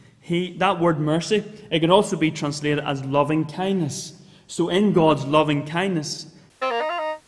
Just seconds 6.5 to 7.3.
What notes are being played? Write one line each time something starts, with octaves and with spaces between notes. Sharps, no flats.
C4
A#3
D#4
F4
D#4